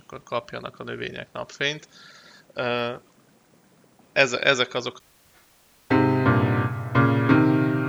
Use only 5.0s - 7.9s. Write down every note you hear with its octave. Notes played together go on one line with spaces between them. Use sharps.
G#2 C3
G2 A#2
A#2 C#3
C3 D#3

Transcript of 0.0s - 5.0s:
akkor kapjanak a növények napfényt. Ez, ezek azok,